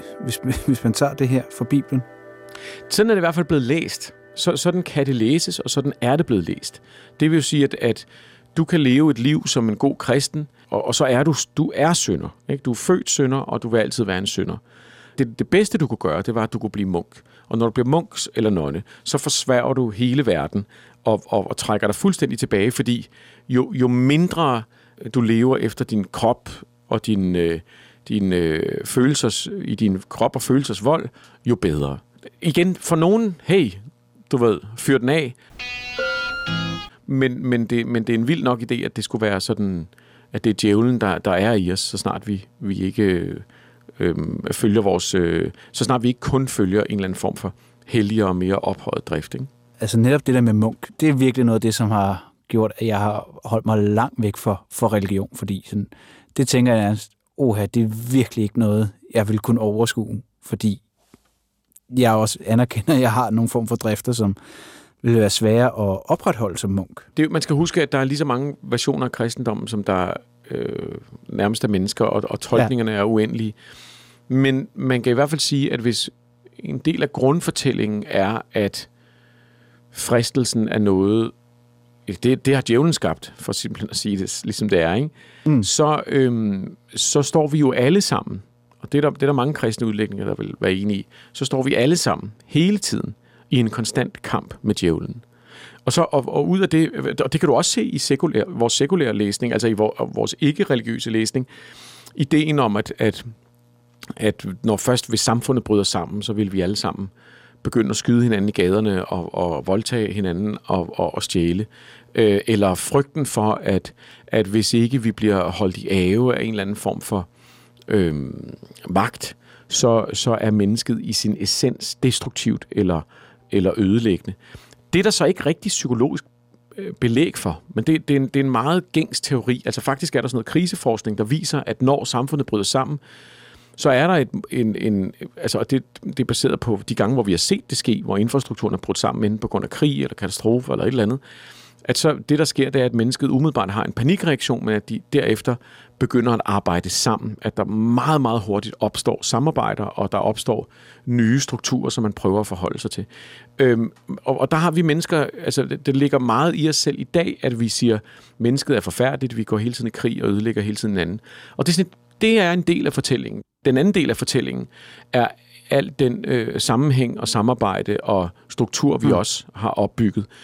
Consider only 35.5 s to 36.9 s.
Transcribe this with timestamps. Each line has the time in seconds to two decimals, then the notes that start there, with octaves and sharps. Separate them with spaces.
35.60 B3
35.99 C5 F6
36.47 G#2 E3 C4 G#4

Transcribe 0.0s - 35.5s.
hvis, hvis man tager det her fra Bibelen? Sådan er det i hvert fald blevet læst. Så, sådan kan det læses, og sådan er det blevet læst. Det vil jo sige, at, at du kan leve et liv som en god kristen, og, og så er du, du er synder. Ikke? Du er født synder, og du vil altid være en synder. Det, det bedste, du kunne gøre, det var, at du kunne blive munk. Og når du bliver munk eller nonne, så forsværger du hele verden og, og, og trækker dig fuldstændig tilbage, fordi jo, jo mindre du lever efter din krop og din, øh, din øh, følelsers, i din krop og følelsers vold, jo bedre. Igen, for nogen, hey, du ved, fyr den af,